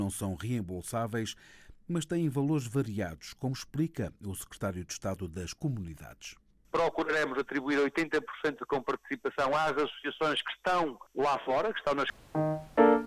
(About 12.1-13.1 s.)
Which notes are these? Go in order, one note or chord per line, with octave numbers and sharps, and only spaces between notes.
D#3
A#3 D4 A4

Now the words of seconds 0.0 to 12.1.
não são reembolsáveis, mas têm valores variados, como explica o secretário de Estado das Comunidades. procuraremos atribuir 80% com participação às associações que estão lá fora, que estão nas